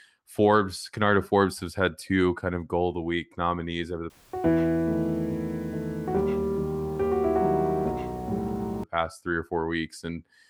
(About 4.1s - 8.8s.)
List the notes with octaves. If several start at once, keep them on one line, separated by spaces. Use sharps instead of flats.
F#4
E2 E3 E4
D#3 A3
E2
D#3 A3
F#4
D#2 G3 G4
D#3 G3
D#2 G4
F#4
E4
F#3 F#4
D#3 G3
B1
A2 G3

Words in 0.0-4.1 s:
Forbes, Kenardo Forbes, has had two kind of goal of the week nominees over the